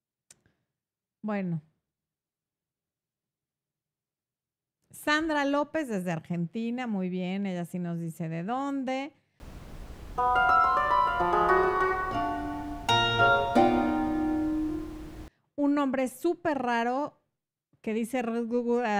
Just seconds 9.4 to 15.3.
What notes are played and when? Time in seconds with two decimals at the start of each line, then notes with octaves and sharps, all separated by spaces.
10.18 B3
10.35 F5
10.49 E6
10.64 C6
10.77 D5
10.90 B5
11.07 F5
11.20 F3
11.33 G#3
11.49 F#4
11.63 F#4
11.80 F#4
12.11 D4 F5 F#5
12.89 A#2 A#4
13.18 B2 G#4 C#5 F5
13.55 B3 D#4 F4 D5 F5 G5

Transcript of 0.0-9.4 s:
bueno. Sandra López desde Argentina, muy bien, ella sí nos dice de dónde.